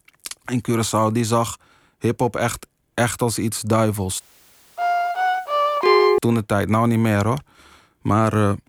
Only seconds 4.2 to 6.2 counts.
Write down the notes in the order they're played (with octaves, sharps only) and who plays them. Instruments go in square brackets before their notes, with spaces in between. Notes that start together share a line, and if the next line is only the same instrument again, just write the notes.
[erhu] F5
F#5
D5
[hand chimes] F#4 G#4 [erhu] C6